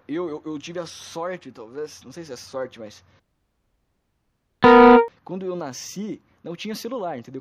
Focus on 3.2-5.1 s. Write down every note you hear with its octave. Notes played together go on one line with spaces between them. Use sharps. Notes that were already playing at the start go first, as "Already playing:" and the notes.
B3 A#4